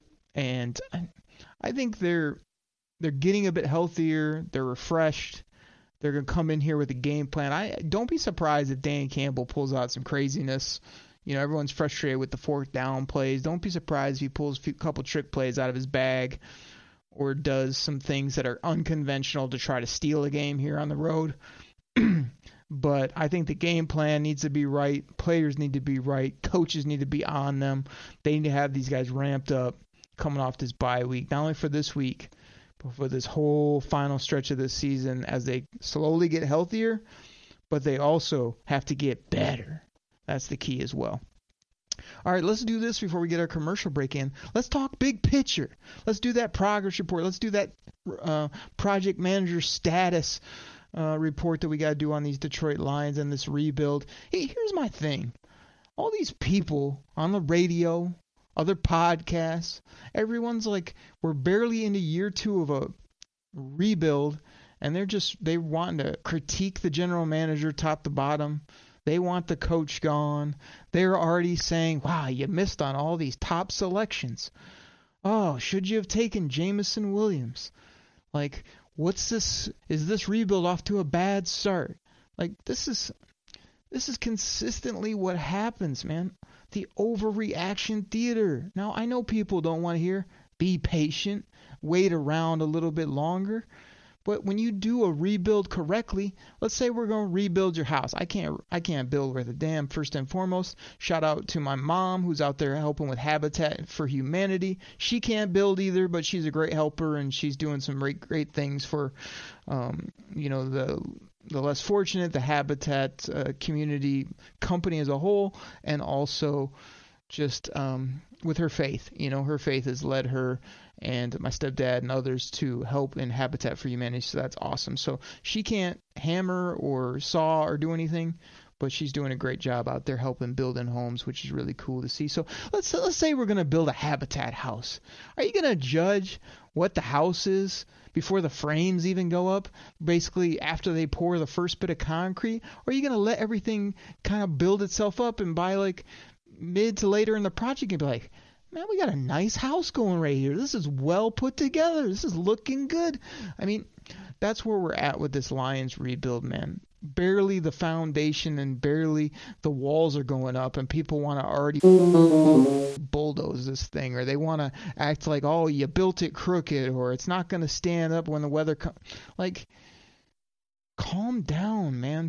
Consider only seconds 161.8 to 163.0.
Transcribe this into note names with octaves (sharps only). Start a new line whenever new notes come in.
F#3
F3
E3
D#3
D#3
C3
C#3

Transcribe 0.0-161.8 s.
and I think they're they're getting a bit healthier. They're refreshed. They're gonna come in here with a game plan. I don't be surprised if Dan Campbell pulls out some craziness. You know, everyone's frustrated with the fourth down plays. Don't be surprised if he pulls a couple trick plays out of his bag or does some things that are unconventional to try to steal a game here on the road. but I think the game plan needs to be right. Players need to be right. Coaches need to be on them. They need to have these guys ramped up coming off this bye week, not only for this week, but for this whole final stretch of this season as they slowly get healthier, but they also have to get better. That's the key as well. All right, let's do this before we get our commercial break in. Let's talk big picture. Let's do that progress report. Let's do that uh, project manager status uh, report that we got to do on these Detroit Lions and this rebuild. Hey, here's my thing. All these people on the radio, other podcasts, everyone's like, we're barely into year two of a rebuild, and they're just they want to critique the general manager top to bottom. They want the coach gone. They're already saying, wow, you missed on all these top selections. Oh, should you have taken Jameson Williams? Like, what's this? Is this rebuild off to a bad start? Like, this is. This is consistently what happens, man. The overreaction theater. Now, I know people don't want to hear be patient, wait around a little bit longer. But when you do a rebuild correctly, let's say we're going to rebuild your house. I can't I can't build worth a damn first and foremost. Shout out to my mom who's out there helping with Habitat for Humanity. She can't build either, but she's a great helper and she's doing some great great things for um, you know the the less fortunate, the Habitat uh, community company as a whole, and also just um, with her faith. You know, her faith has led her and my stepdad and others to help in Habitat for Humanity. So that's awesome. So she can't hammer or saw or do anything, but she's doing a great job out there helping building homes, which is really cool to see. So let's let's say we're gonna build a Habitat house. Are you gonna judge what the house is before the frames even go up? Basically, after they pour the first bit of concrete, or are you gonna let everything kind of build itself up and by like mid to later in the project and be like, man, we got a nice house going right here. This is well put together. This is looking good. I mean, that's where we're at with this Lions rebuild, man. Barely the foundation and barely the walls are going up, and people want to already